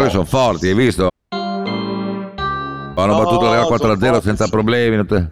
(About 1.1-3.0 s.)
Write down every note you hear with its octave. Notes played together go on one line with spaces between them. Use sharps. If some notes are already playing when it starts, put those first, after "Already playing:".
G3 F4
A1 C6
C#2 G4